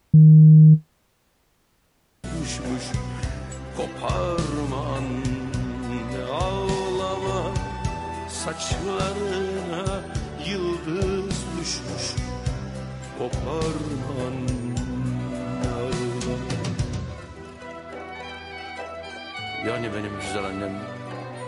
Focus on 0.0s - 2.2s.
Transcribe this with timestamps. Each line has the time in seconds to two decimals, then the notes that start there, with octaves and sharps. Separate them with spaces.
0.14 D#3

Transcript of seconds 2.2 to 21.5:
düşmüş. Koparma anne ağlama? Saçlarına yıldız düşmüş. Koparma Yani benim güzel annem?